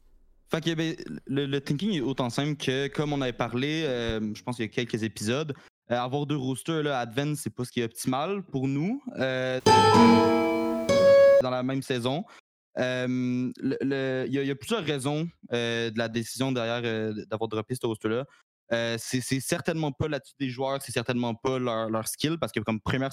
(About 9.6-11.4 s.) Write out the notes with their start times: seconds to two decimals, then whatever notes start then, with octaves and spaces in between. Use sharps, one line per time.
9.66 A4 G5 G#5
9.94 A#3 E4 G#5
10.89 C#5